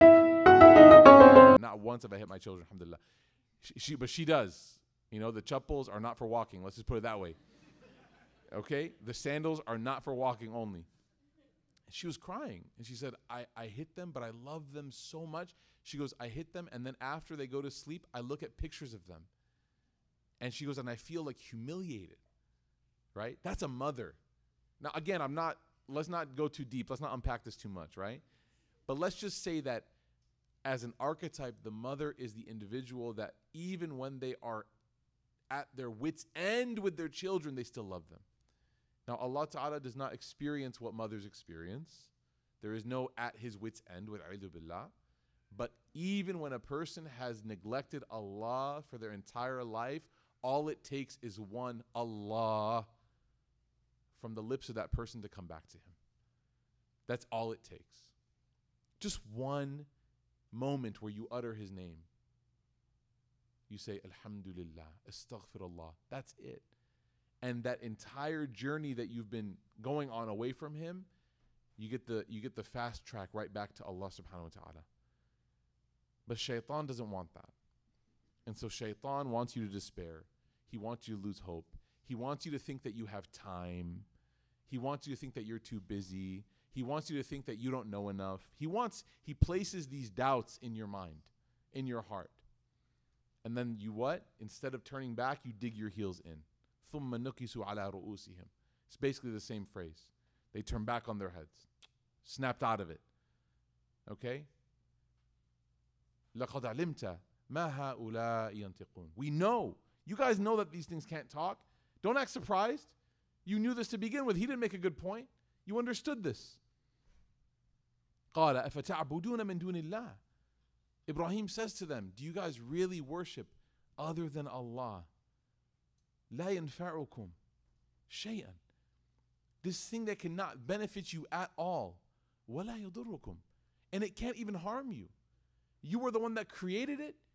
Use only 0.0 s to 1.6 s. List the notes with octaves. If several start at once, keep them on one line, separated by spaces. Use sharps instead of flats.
E4 E5
F#4 F#5
E4 E5
D#4 D#5
D#4 D#5
C#4 C#5
C4 C5
C4 C5